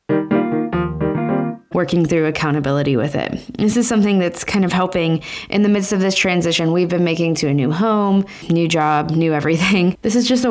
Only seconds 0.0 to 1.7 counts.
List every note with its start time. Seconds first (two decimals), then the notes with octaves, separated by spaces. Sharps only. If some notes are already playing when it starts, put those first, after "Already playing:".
0.09 D#3 G3
0.31 D#3 G3 A#3
0.35 F4
0.52 D#3
0.72 D#2 F3
1.01 D#3 G3
1.15 D#3 A#3 F4
1.29 G3 C4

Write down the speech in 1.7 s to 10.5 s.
working through accountability with it. This is something that's kind of helping in the midst of this transition we've been making to a new home, new job, new everything. This is just a